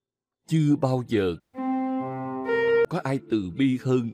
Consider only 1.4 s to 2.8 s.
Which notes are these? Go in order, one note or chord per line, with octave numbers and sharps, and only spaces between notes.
C4
C3
A#4